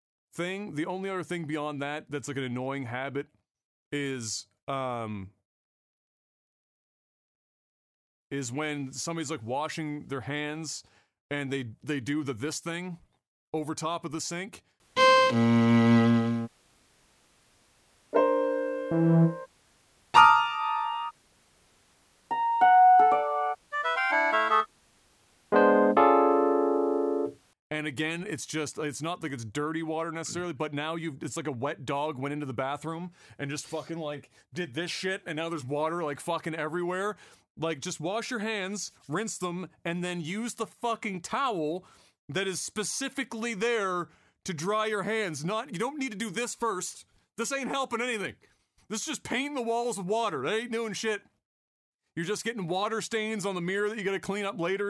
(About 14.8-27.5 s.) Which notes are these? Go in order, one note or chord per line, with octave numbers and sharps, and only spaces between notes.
C5
A#2
D4 A#4 C5
E3
A5 A#5 D6 D#6 F6
A#5
F#5
A4
D5
D5
B4 E5
F5 G5 C6
D4 E4 F#5
A3 E4 E5 F5
A3 G#4 A4 E5
G#3 B3 D4 C5
C#4 F4 G#4 A4 D5